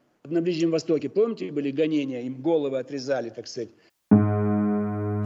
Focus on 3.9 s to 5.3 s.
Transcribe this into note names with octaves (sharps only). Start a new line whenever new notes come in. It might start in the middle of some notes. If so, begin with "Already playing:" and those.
G#2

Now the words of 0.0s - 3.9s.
на Ближнем Востоке. Помните, были гонения, им головы отрезали, так сказать,